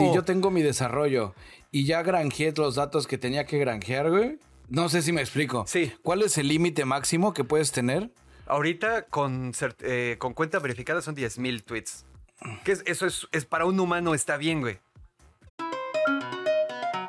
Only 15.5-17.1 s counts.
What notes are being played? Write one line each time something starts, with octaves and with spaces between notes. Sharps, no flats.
E4
C5
D#5
C#4
B2
F#4
D#5
B3
F5
F#3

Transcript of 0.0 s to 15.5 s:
si yo tengo mi desarrollo y ya granjeé los datos que tenía que granjear, güey. No sé si me explico. Sí. ¿Cuál es el límite máximo que puedes tener? Ahorita con, eh, con cuenta verificada son 10.000 tweets. Que es- eso es, es para un humano está bien, güey.